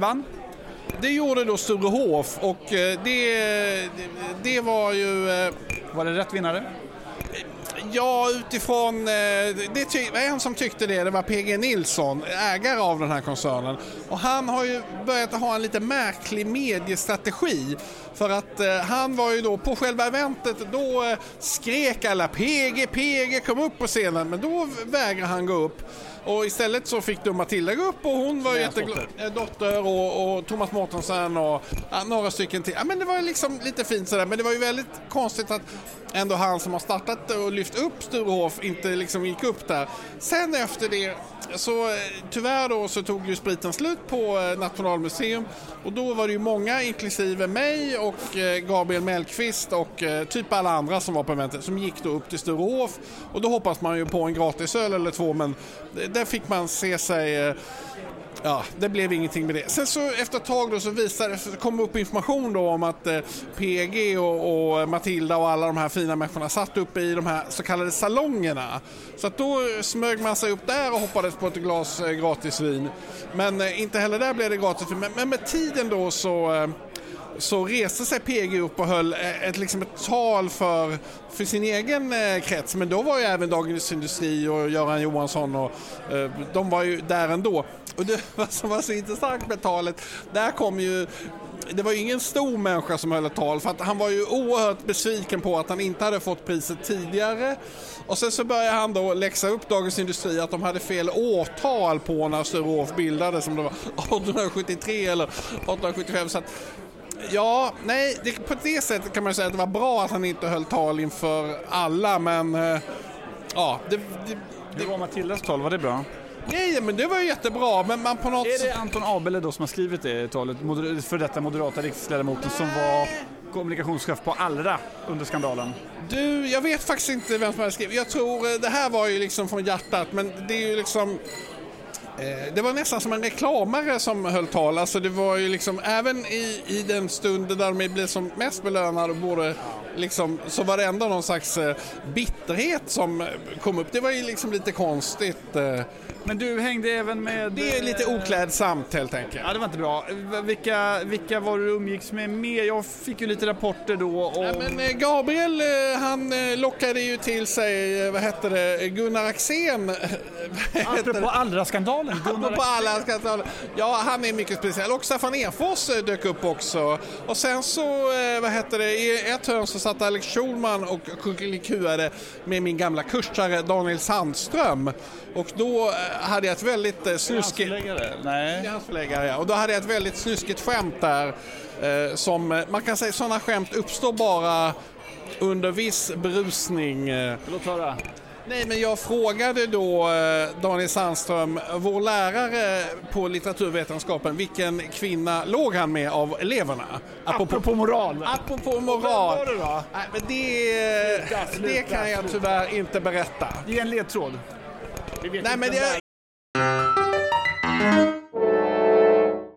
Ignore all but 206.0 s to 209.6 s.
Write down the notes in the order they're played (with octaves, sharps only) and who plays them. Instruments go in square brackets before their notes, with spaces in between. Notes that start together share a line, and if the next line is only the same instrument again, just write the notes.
[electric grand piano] C3
E6
G4
D5
A#5
B6
E2
G#3
D#4
[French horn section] D2 G#2 F#3 A3 A4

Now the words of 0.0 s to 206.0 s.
vann? Det gjorde då Sture Hof och eh, det, det, var ju... eh, Var det rätt vinnare? Ja, utifrån... eh, Det var en som tyckte det. Det var PG Nilsson, ägare av den här koncernen. Och han har ju börjat ha en lite märklig mediestrategi. För att eh, han var ju då på själva eventet, då eh, skrek alla PG, PG, kom upp på scenen. Men då vägrade han gå upp. Och istället så fick då Matilda gå upp och hon var jätteglad. dotter. Eh, Dotter och, och Thomas Mårtensson och några stycken till. Ja, men det var liksom lite fint sådär. Men det var ju väldigt konstigt att ändå han som har startat och lyft upp Sturehof inte liksom gick upp där. Sen efter det så eh, tyvärr då så tog ju spriten slut på eh, Nationalmuseum och då var det ju många, inklusive mig och eh, Gabriel Mellqvist och typ alla andra som var på eventet som gick då upp till Sturehof och då hoppas man ju på en gratisöl eller två men där fick man se sig Ja, det blev ingenting med det. Sen så efter ett tag då så visade så kom upp information då om att eh, PG och, och, Matilda och alla de här fina människorna satt uppe i de här så kallade salongerna. Så att då smög man sig upp där och hoppades på ett glas eh, gratisvin. Men eh, inte heller där blev det gratisvin. Men, men med tiden då så eh, så reste sig PG upp och höll eh, ett, liksom ett tal för, för sin egen eh, krets. Men då var ju även Dagens Industri och Göran Johansson och eh, de var ju där ändå. Och det som var så intressant med talet, där kom ju det var ju ingen stor människa som höll ett tal för att han var ju oerhört besviken på att han inte hade fått priset tidigare. Och sen så började han då läxa upp Dagens Industri att de hade fel årtal på när Sturehof bildades, som det var 1873 eller 1875. Så att, Ja, nej, det, på det sättet kan man säga att det var bra att han inte höll tal inför alla, men eh, ja, det, det, det var Matildas tal, var det bra? Nej, men det var ju jättebra. Men man på något Är det Anton Abele då som har skrivit det talet? För detta moderata riksdagsledamoten som var kommunikationschef på Allra under skandalen? Du, jag vet faktiskt inte vem som har skrivit. Jag tror eh, det här var ju liksom från hjärtat, men det är ju liksom Eh, det var nästan som en reklamare som höll tal. Alltså det var ju liksom, även i, i den stunden där de blev som mest belönade borde, liksom, så var det ändå någon slags eh, bitterhet som kom upp. Det var ju liksom lite konstigt. Eh. Men du hängde även med... Det är lite oklädsamt helt enkelt. Ja, det var inte bra. Vilka, vilka var du umgicks med mer? Jag fick ju lite rapporter då om... Ja, men Gabriel, han lockade ju till sig, vad hette det, Gunnar Axén. Apropå Allra-skandalen. Apropå Allra-skandalen. Ja, han är mycket speciell. Och Staffan Efors dök upp också. Och sen så, vad hette det, i ett hörn så satt Alex Schulman och kuckelikuade med min gamla kursare Daniel Sandström. Och då hade jag ett väldigt eh, snuskigt... Nej. Hans förläggare, ja. Och då hade jag ett väldigt snuskigt skämt där. Eh, som, man kan säga sådana skämt uppstår bara under viss berusning. Låt höra. Nej, men jag frågade då eh, Daniel Sandström, vår lärare på litteraturvetenskapen, vilken kvinna låg han med av eleverna? Apropå, apropå moral. Apropå moral. Vad var det då? Nej, men det, det kan jag tyvärr inte berätta. Ge en ledtråd. Nej, men jag,